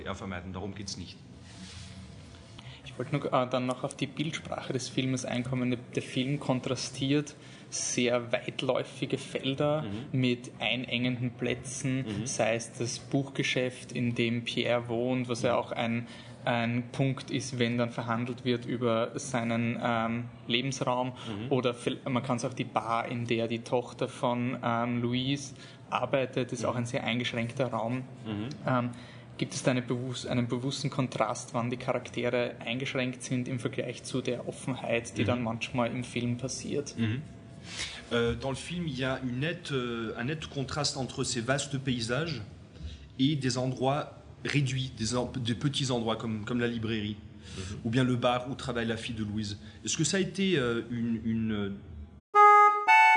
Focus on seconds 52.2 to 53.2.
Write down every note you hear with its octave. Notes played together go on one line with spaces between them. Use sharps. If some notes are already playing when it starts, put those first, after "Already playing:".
G#4
F#5 A5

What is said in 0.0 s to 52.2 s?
er vermeiden, darum geht es nicht. Ich wollte nur, äh, dann noch auf die Bildsprache des Filmes einkommen. Der Film kontrastiert sehr weitläufige Felder mhm. mit einengenden Plätzen, mhm. sei es das Buchgeschäft, in dem Pierre wohnt, was ja auch ein, ein Punkt ist, wenn dann verhandelt wird über seinen ähm, Lebensraum, mhm. oder man kann es auch die Bar, in der die Tochter von ähm, Louise arbeitet, ist auch ein sehr eingeschränkter Raum. Mhm. Ähm, gibt es da eine bewusst, einen bewussten Kontrast, wann die Charaktere eingeschränkt sind im Vergleich zu der Offenheit, die mhm. dann manchmal im Film passiert? Mhm. Euh, dans le film, il y a une nette, euh, un net contraste entre ces vastes paysages et des endroits réduits, des, des petits endroits comme, comme la librairie -hmm. ou bien le bar où travaille la fille de Louise. Est-ce que ça a été euh, une, une,